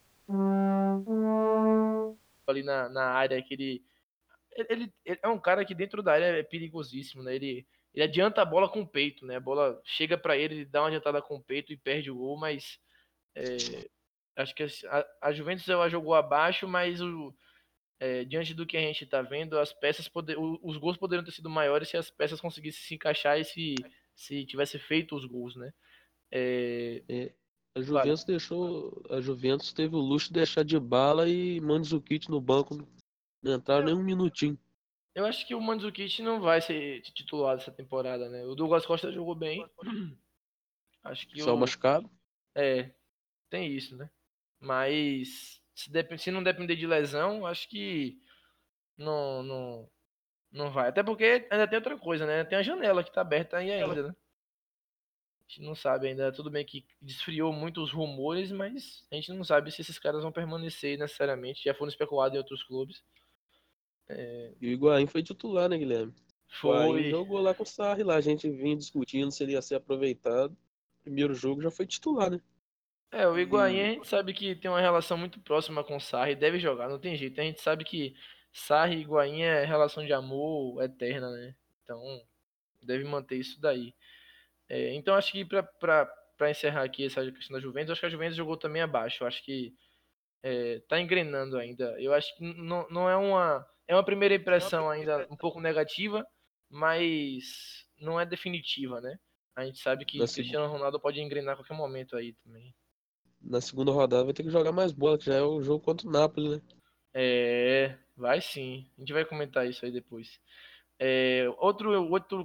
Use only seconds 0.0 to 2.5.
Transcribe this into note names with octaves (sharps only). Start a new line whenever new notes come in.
G3
A3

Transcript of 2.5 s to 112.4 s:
ali na, na área, que ele, ele, ele, é um cara que dentro da área é perigosíssimo, né? Ele, ele adianta a bola com o peito, né? A bola chega para ele, ele dá uma adiantada com o peito e perde o gol, mas é, acho que a, a Juventus ela jogou abaixo, mas o é, diante do que a gente está vendo, as peças poder, os gols poderiam ter sido maiores se as peças conseguissem se encaixar e se, se tivesse feito os gols, né? É... É, a Juventus claro. deixou, a Juventus teve o luxo de deixar de bala e Mandzukic no banco, não entraram nem um minutinho. Eu acho que o Mandzukic não vai ser titular dessa temporada, né? O Douglas Costa jogou bem. Acho que Só o... machucado? É, tem isso, né? Mas se, dep se não depender de lesão, acho que não, não, não vai. Até porque ainda tem outra coisa, né? Tem a janela que tá aberta aí ainda, né? A gente não sabe ainda. Tudo bem que desfriou muito os rumores, mas a gente não sabe se esses caras vão permanecer necessariamente. Já foram especulados em outros clubes. É... E o Higuaín foi titular, né, Guilherme? Foi. jogou lá com o Sarri lá. A gente vinha discutindo se ele ia ser aproveitado. Primeiro jogo já foi titular, né? É, o Higuaín a gente sabe que tem uma relação muito próxima com o Sarri, deve jogar, não tem jeito. A gente sabe que Sarri e Higuaín é relação de amor eterna, né? Então, deve manter isso daí. É, então, acho que para encerrar aqui essa questão da Juventus, acho que a Juventus jogou também abaixo. Acho que é, tá engrenando ainda. Eu acho que não, não é uma. É uma primeira impressão ainda um pouco negativa, mas não é definitiva, né? A gente sabe que o Cristiano Ronaldo pode engrenar a qualquer momento aí também na segunda rodada vai ter que jogar mais bola, que já é o jogo contra o Napoli, né? É, vai sim. A gente vai comentar isso aí depois. É, outro, outro